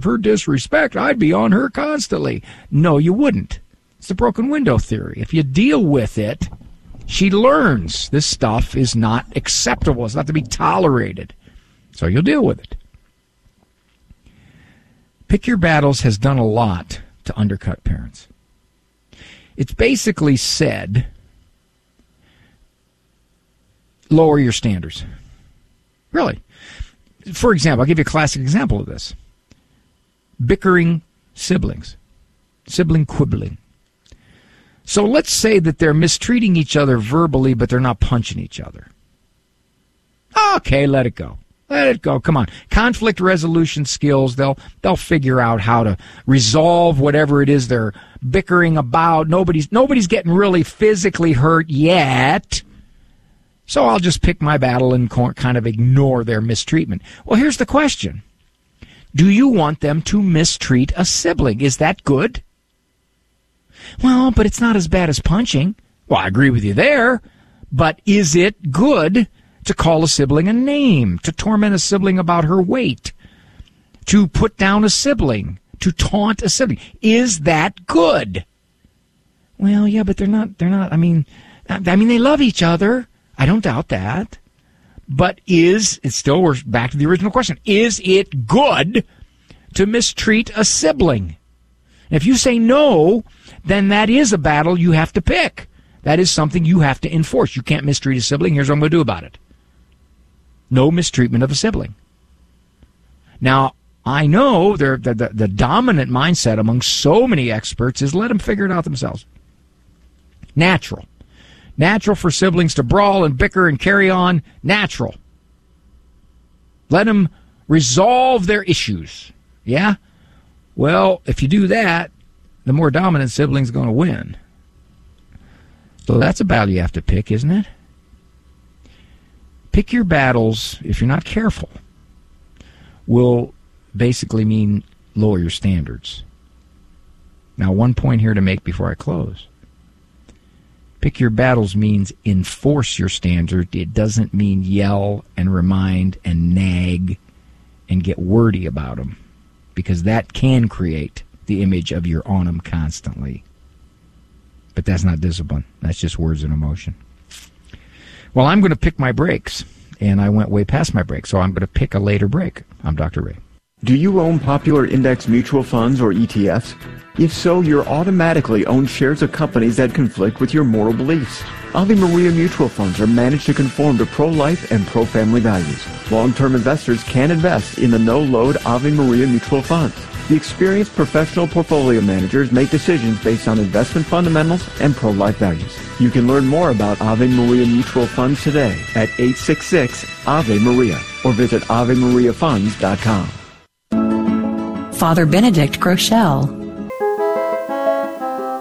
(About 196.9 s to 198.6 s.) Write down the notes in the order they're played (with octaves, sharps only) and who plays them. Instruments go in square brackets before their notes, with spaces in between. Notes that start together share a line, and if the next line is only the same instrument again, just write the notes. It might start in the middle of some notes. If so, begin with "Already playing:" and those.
Already playing: [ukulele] C5
G#4
[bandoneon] E4 [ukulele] G#4
[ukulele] C5
C5
[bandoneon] C#4 [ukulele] E4
[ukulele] E5
E4
[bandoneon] C4 [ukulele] E4
[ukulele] G4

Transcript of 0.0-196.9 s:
her disrespect, I'd be on her constantly. No, you wouldn't. It's the broken window theory. If you deal with it, she learns this stuff is not acceptable. It's not to be tolerated. So you'll deal with it. Pick Your Battles has done a lot to undercut parents. It's basically said lower your standards. Really. For example, I'll give you a classic example of this bickering siblings, sibling quibbling. So let's say that they're mistreating each other verbally, but they're not punching each other. Okay, let it go. Let it go. Come on. Conflict resolution skills. They'll, they'll figure out how to resolve whatever it is they're bickering about. Nobody's, nobody's getting really physically hurt yet. So I'll just pick my battle and kind of ignore their mistreatment. Well, here's the question. Do you want them to mistreat a sibling? Is that good? Well, but it's not as bad as punching. Well, I agree with you there. But is it good to call a sibling a name, to torment a sibling about her weight, to put down a sibling, to taunt a sibling? Is that good? Well, yeah, but they're not, they're not, I mean, I mean, they love each other. I don't doubt that. But is, it's still, we're back to the original question. Is it good to mistreat a sibling? If you say no, then that is a battle you have to pick. That is something you have to enforce. You can't mistreat a sibling. Here's what I'm going to do about it. No mistreatment of a sibling. Now, I know the, the, the dominant mindset among so many experts is let them figure it out themselves. Natural. Natural for siblings to brawl and bicker and carry on. Natural. Let them resolve their issues. Yeah? Well, if you do that, the more dominant sibling's going to win. So that's a battle you have to pick, isn't it? Pick your battles, if you're not careful, will basically mean lower your standards. Now, one point here to make before I close. Pick your battles means enforce your standard. It doesn't mean yell and remind and nag and get wordy about them because that can create the image of you're on them constantly. But that's not discipline. That's just words and emotion. Well, I'm going to pick my breaks, and I went way past my break, so I'm going to pick a later break. I'm Dr. Ray. Do you own popular index mutual funds or ETFs? If so, you're automatically own shares of companies that conflict with your moral beliefs. Ave Maria mutual funds are managed to conform to pro-life and pro-family values. Long-term investors can invest in the no-load Ave Maria mutual funds. The experienced professional portfolio managers make decisions based on investment fundamentals and pro-life values. You can learn more about Ave Maria Mutual Funds today at 866 Ave Maria or visit AveMariaFunds.com. Father Benedict Groeschel.